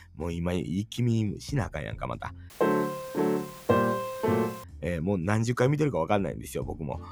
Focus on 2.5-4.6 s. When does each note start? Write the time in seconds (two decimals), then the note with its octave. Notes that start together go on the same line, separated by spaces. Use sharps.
2.61 D3 F#3 A3 C5
3.15 D3 F#3 A3
3.69 A#2 G3 C5
4.23 A#2 F#3 A3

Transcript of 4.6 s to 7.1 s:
えー、もう何十回見てるか分かんないんですよ、僕も。